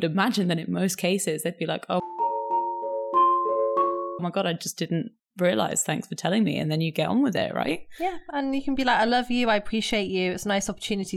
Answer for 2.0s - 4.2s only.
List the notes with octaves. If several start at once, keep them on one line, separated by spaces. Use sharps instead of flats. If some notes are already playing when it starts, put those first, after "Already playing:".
Already playing: F4 A5
A4 C#5 A#5
F4 A#5
A4 C#5
F4 C6
A4 C#5
F4 C#6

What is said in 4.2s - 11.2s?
my god, I just didn't realize. Thanks for telling me," and then you get on with it, right? Yeah, and you can be like, "I love you. I appreciate you. It's a nice opportunity